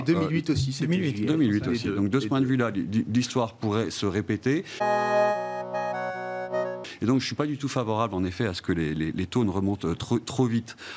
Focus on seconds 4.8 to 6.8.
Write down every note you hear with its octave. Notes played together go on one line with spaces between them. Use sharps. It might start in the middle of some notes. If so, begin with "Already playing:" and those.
Already playing: B2 G#3 D#5 G#5
B2 F#3
D#5 G#5
C#5 F#5
B2 F#3
D#5
C#5